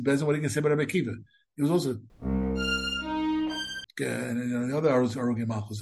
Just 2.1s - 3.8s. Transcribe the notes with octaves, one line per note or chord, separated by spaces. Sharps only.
C2
F6
D#4
G6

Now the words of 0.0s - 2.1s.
Bezin? What are you going to say about Rabbi Akiva? He was also,